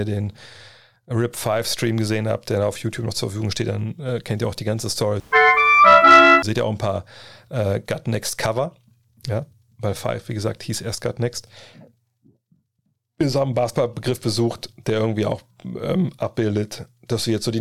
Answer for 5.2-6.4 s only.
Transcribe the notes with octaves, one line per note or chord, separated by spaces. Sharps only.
A4 F#5 C6
D6
G3 E5
C#4 F4 E5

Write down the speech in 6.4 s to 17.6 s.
Seht ihr auch ein paar äh, Gut Next Cover. Ja, weil 5, wie gesagt, hieß erst Gut Next. Wir haben einen Basketballbegriff besucht, der irgendwie auch ähm, abbildet, dass wir jetzt so die